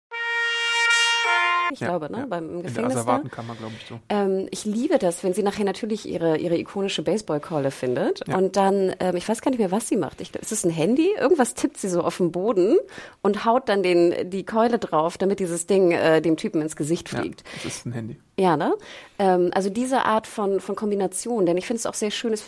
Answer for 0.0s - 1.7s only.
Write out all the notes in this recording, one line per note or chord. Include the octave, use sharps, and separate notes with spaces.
A#4
A#4
F4